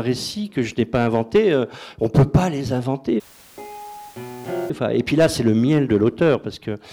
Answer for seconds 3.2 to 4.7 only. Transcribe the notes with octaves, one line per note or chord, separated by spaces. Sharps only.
G#4
B2
C3 F3 F#3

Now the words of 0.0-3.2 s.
récit que je n'ai pas inventé. Euh, on peut pas les inventer.